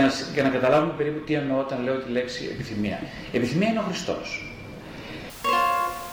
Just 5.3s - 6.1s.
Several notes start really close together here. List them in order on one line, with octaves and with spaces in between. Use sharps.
C#5 C5 F4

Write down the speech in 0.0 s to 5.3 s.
να, για να καταλάβουμε περίπου τι εννοώ όταν λέω τη λέξη επιθυμία. Η επιθυμία είναι ο Χριστός.